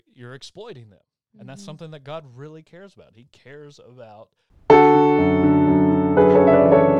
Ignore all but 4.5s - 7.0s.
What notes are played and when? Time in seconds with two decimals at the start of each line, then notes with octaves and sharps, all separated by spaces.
4.70 D3 F#4 A4
4.94 D3
5.18 F#2
5.43 D3
5.68 F#2
5.92 D3
6.17 F#2 G#4 B4
6.35 A4 C#5
6.41 C#3
6.47 E5
6.53 B4 D5
6.66 E3
6.72 A4 C#5